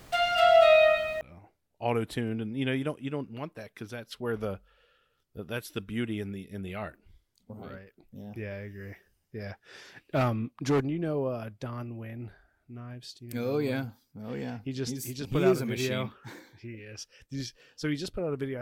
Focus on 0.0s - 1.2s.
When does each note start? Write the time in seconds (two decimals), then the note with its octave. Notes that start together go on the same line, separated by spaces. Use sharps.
0.12 F5
0.37 E5
0.61 D#5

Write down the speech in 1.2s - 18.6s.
Uh, Auto tuned, and you know you don't you don't want that because that's where the that's the beauty in the in the art. Right. Yeah. Yeah, I agree. Yeah. Um, Jordan, you know uh, Don Wynn knives? Do you know Oh yeah. Wynn? Oh yeah. He just He's- he just he put out is a video. he is. He's- so he just put out a video.